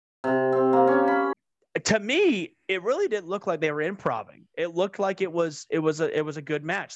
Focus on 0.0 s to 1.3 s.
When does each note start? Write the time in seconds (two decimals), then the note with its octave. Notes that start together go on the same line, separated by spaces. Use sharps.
0.24 C3
0.52 C4
0.73 A#3
0.87 C#4
1.08 B5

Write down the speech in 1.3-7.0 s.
To me, it really didn't look like they were improving. It looked like it was it was a it was a good match.